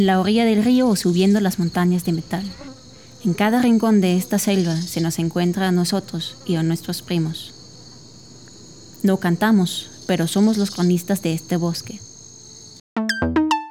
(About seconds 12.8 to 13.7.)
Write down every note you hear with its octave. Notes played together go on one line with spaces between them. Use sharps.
A3
G6
E2
D#4
A5